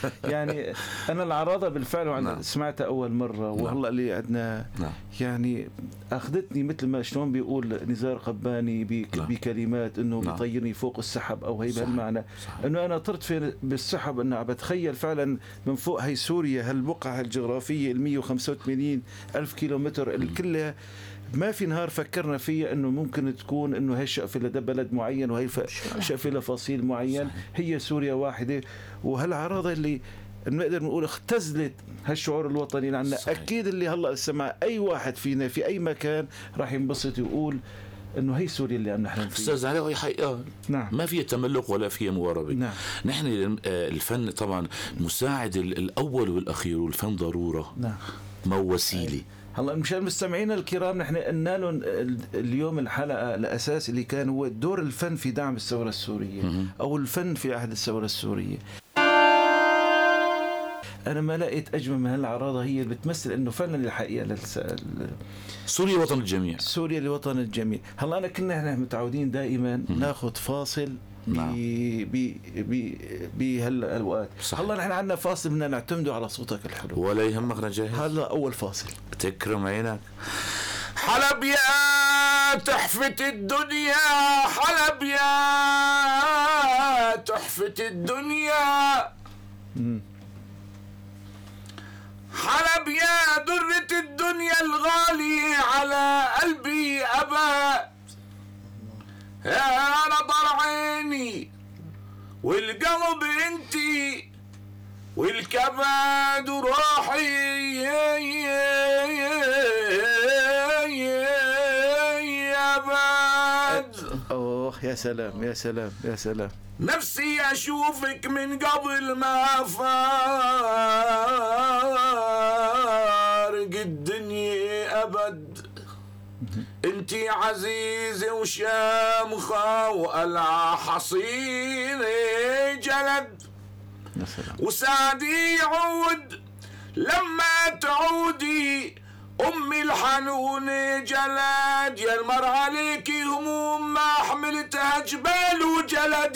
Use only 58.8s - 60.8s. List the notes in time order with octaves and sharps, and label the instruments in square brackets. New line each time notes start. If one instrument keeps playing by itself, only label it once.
[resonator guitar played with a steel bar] D4 [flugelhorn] D#4 [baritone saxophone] F4 [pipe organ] G6